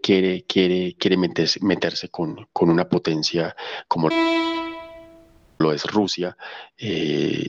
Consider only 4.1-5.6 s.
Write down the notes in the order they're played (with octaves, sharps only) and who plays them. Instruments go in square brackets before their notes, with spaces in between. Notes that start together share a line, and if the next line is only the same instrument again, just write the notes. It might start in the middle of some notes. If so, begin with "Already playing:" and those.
Already playing: [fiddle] E4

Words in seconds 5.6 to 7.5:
lo es Rusia eh,